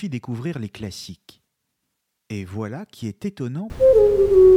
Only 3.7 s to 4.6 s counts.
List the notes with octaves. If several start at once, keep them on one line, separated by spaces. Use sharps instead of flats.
C5
A4
G#4
G4
G4
F#4